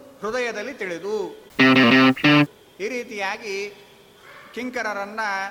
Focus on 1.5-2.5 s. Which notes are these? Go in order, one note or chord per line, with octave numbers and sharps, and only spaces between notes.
C3
C3
A#2
C3
D3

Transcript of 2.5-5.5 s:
ಈ ರೀತಿಯಾಗಿ ಕಿಂಕರರನ್ನು